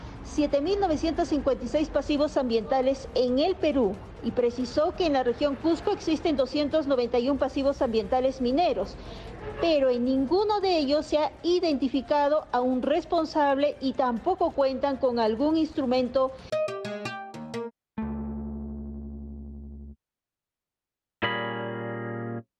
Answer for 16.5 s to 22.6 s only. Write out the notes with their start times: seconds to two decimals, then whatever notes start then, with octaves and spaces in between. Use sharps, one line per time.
16.52 D#5
16.68 G4
16.85 G#3
17.05 G4
17.34 D#2
17.54 A#3
17.98 C#2 A3
21.23 A#2 G3 A#3 C#4 G#4 B5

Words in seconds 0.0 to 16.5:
7.956 pasivos ambientales en el Perú y precisó que en la región Cusco existen 291 pasivos ambientales mineros, pero en ninguno de ellos se ha identificado a un responsable y tampoco cuentan con algún instrumento